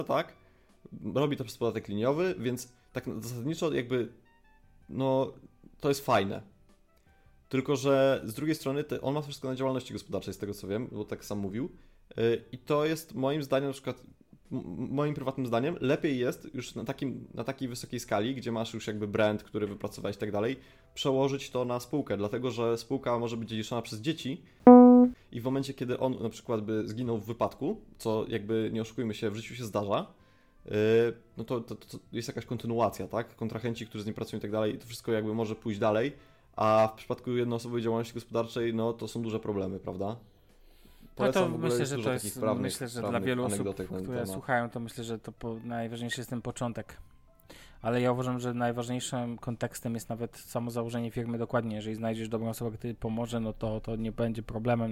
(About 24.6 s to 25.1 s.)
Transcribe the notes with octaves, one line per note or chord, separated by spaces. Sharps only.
B3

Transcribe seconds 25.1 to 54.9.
i w momencie, kiedy on na przykład by zginął w wypadku, co jakby nie oszukujmy się, w życiu się zdarza, yy, no to, to, to jest jakaś kontynuacja, tak? Kontrahenci, którzy z nim pracują i tak dalej, to wszystko jakby może pójść dalej, a w przypadku jednoosobowej działalności gospodarczej, no to są duże problemy, prawda? Polecam no to myślę, że to jest, prawnych, myślę, że dla wielu osób, które słuchają, to myślę, że to po, najważniejszy jest ten początek ale ja uważam, że najważniejszym kontekstem jest nawet samo założenie firmy dokładnie. Jeżeli znajdziesz dobrą osobę, która pomoże, no to, to nie będzie problemem.